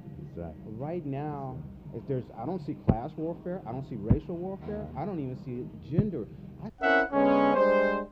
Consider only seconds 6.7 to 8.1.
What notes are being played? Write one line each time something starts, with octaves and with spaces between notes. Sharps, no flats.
C4 C#4 E4 A#4 E5 F#5
D3 G#3 B3 C#4
G3 G#3 D4 C5